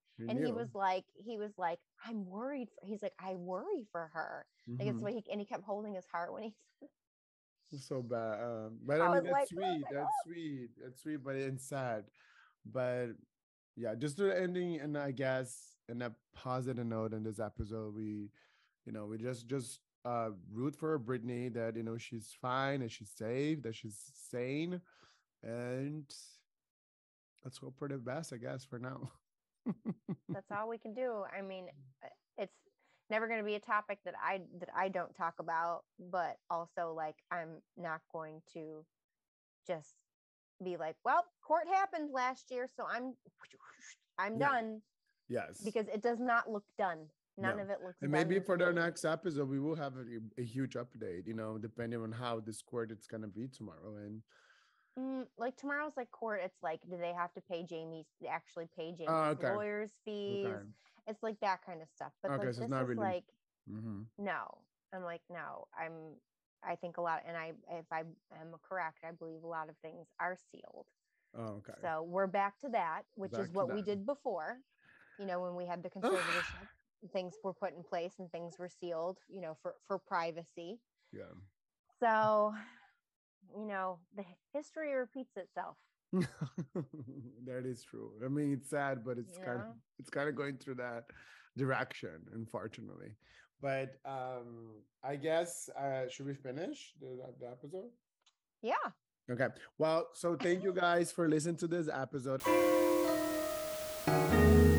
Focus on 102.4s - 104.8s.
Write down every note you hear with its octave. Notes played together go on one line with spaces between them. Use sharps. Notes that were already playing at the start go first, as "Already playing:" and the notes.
D#4 F4 C5 B5 C#6
D#5 E5
D#3 D4 F#4 E5 F#5 G#5
E2 D#3 A3 B3 G#4 A#6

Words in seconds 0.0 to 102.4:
and he was like, he was like, I'm worried for he's like, I worry for her. Like it's Mhm. what he and he kept holding his heart when he so bad. Um, but I I, mean, that's like, oh sweet. my that's sweet. That's sweet, but it's sad. But yeah, just the ending, and I guess in a positive note in this episode, we, you know, we just just uh root for Britney that you know she's fine and she's safe, that she's sane, and let's hope for the best, I guess, for now. that's all we can do i mean uh, it's never going to be a topic that i that i don't talk about but also like i'm not going to just be like well court happened last year so i'm i'm Yeah. done yes, because it does not look done none No. of it looks and maybe for their next episode, we will have a, a huge update. You know, depending on how this court it's gonna be tomorrow, and Mm, like tomorrow's like court it's like do they have to pay jamie's actually pay jamie's Oh, okay. lawyers fees okay. it's like that kind of stuff but Okay, like so it's this is like hmm no i'm like no i'm i think a lot and i if i am correct i believe a lot of things are sealed Oh, okay. so we're back to that which Back is what we did before you know when we had the conservatorship things were put in place and things were sealed you know for for privacy yeah. so you know the history repeats itself that is true. I mean, it's sad, but it's you kind of it's kind of going through that direction, unfortunately. But um, I guess uh, should we finish the, the episode? Yeah. Okay. Well, so thank you guys for listening to this episode.